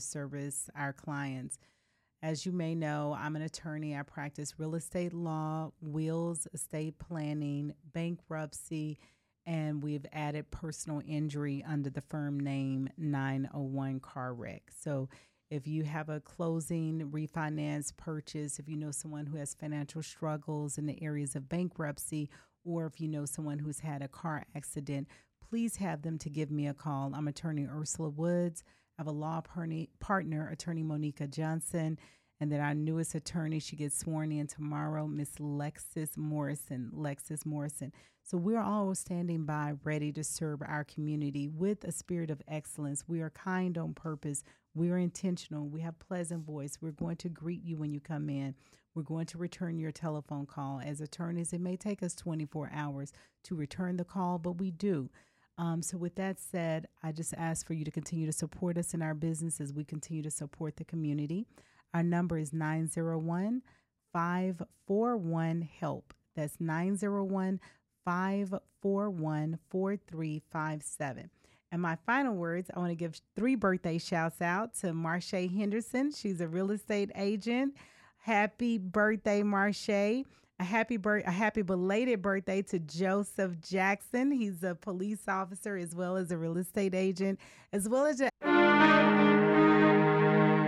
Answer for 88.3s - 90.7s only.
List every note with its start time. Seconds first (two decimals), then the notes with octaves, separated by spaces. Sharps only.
88.45 D#3 G#3 D4 F4
88.81 D#4
89.17 D4
89.52 D#4